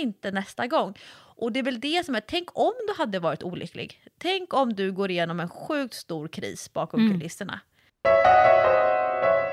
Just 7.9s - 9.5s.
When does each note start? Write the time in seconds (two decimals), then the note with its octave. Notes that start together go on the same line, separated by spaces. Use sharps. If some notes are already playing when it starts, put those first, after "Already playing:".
8.05 C#5 E5
8.24 D#5 F#5
8.44 C#5 E5
8.64 C5 D#5
9.22 C#5 E5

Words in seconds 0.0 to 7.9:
inte nästa gång. Och det är väl det som är, tänk om du hade varit olycklig. Tänk om du går igenom en sjukt stor kris bakom kulisserna.